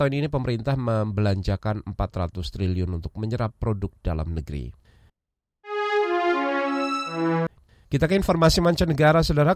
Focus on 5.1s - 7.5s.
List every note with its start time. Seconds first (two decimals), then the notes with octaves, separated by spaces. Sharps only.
5.63 G#4
5.99 F4
6.31 C#4
6.62 E6
7.05 E3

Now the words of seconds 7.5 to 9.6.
Kita ke informasi mancanegara, saudara.